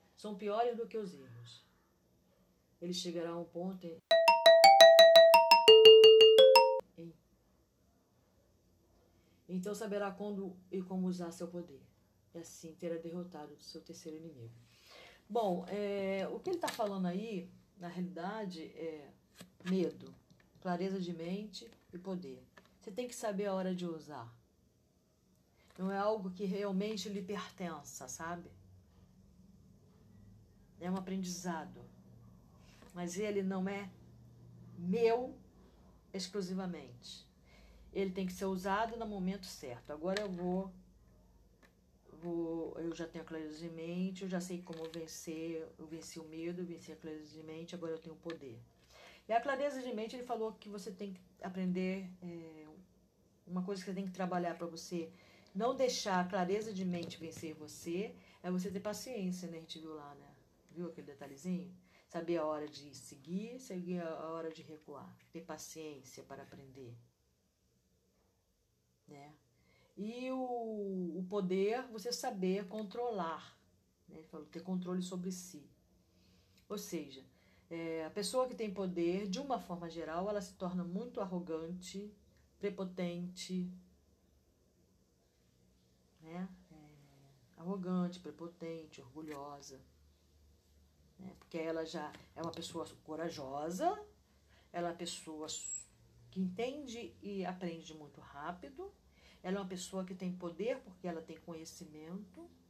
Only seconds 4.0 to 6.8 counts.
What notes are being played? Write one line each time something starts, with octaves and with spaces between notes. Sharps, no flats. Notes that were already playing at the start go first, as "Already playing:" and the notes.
E5
A#5
E5
G5
E5
E5
E5
A#5
A#5
A4
A4
A4
A4
C5
A#5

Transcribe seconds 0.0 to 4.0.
são piores do que os erros. Ele chegará a um ponto